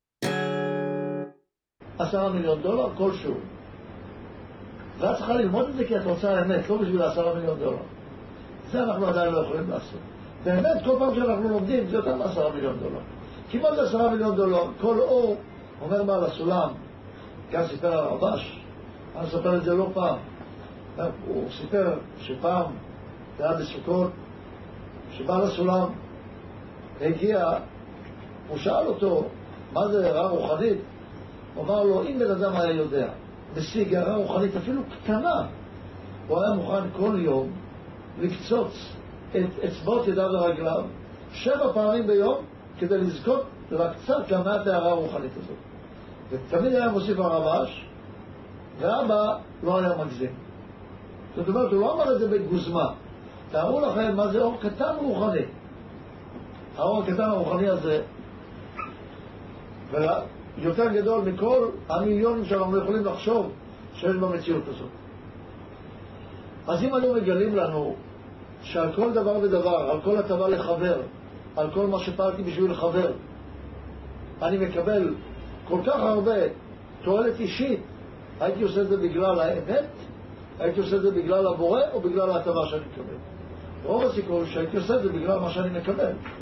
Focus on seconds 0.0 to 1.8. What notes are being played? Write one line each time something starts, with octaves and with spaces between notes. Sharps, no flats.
D3 F#3 G#4